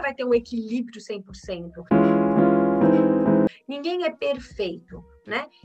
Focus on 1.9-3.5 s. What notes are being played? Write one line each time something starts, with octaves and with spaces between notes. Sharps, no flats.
E3 G#3 C#4 F4
E3 G#3 C#4 F4
E3 G#3 C4 D#4
E3 G#3 C4 D#4